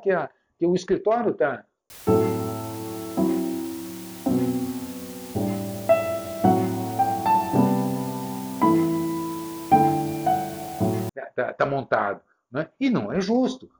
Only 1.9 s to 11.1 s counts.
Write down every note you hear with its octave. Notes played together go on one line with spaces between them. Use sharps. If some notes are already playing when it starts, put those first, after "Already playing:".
A2 F#3 A3 C4 A4
F#3 C4 E4
B2 F#3 C4
A2 G3 D4
E5
A2 F#3 C4 F#5
G5
A5
C3 G3 B3
E3 A3 E4 B5
D3 A3 E4 G5
F#5
A2 F#3 A3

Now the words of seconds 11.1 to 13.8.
tá, tá montado. Né? E não é justo,